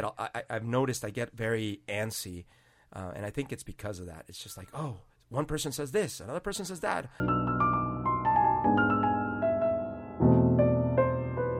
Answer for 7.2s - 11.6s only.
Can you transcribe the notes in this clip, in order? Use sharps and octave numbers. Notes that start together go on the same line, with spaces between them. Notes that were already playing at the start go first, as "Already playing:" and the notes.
Already playing: B1 B2 B3 D4 F6
E6
E6
D6
D6
C6
A5
G#5
A5
G#2 G#3 B3 D4 G#5
F6
E6
G#5
E5
E5
E2 B2 A3 C4
D5
C5
B4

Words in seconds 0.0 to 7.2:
I, have noticed I get very antsy, uh, and I think it's because of that. It's just like, oh, one person says this, another person says that.